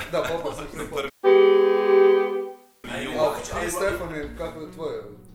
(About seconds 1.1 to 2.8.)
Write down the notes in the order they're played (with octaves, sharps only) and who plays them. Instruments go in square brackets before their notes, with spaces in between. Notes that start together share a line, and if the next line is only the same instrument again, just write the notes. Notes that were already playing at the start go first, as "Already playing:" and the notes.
[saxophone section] G#3 B3 G4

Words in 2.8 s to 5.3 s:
Prvi ljubav. A kako je tvoje